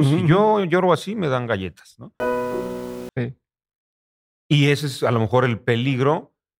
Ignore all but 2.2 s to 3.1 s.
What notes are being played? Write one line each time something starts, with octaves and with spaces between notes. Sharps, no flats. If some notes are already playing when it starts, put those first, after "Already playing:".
Already playing: B2 B4 D#5
F#3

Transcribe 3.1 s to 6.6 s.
Sí. Y ese es a lo mejor el peligro